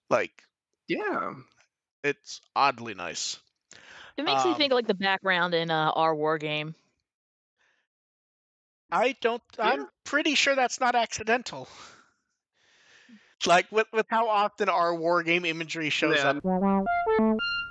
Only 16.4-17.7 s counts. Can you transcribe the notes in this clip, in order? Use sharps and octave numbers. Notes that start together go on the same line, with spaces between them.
F#3
G3
F5
A4
A3
F6